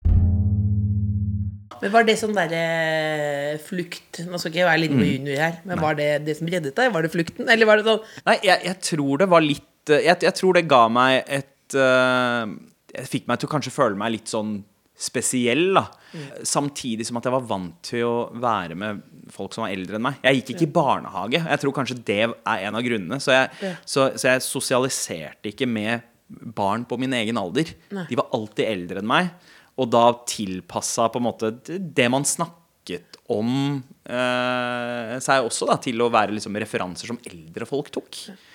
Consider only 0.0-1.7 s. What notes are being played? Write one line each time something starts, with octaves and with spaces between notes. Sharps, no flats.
F2 G#2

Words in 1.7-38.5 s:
Men Var det sånn derre flukt Nå skal ikke jeg være litt med junior her, men var det det som reddet deg? Var det flukten? Eller var det sånn Nei, jeg, jeg tror det var litt eh, jeg, jeg tror det ga meg et uh, Jeg fikk meg til å kanskje føle meg litt sånn spesiell, da. Samtidig som at jeg var vant til å være med folk som var eldre enn meg. Jeg gikk ikke i barnehage. Jeg tror kanskje det er en av grunnene. Så jeg, så, så jeg sosialiserte ikke med barn på min egen alder. De var alltid eldre enn meg. Og da tilpassa på en måte det man snakket om eh, seg også da, til å være liksom referanser som eldre folk tok.